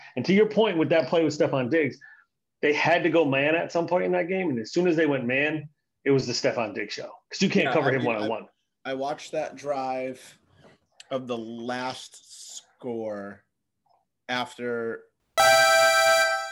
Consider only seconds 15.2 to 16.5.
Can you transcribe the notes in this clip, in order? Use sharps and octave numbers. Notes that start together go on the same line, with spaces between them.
E5 G5